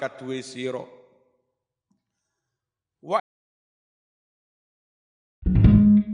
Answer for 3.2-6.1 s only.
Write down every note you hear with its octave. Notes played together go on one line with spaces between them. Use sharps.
F#3
G#2
G#3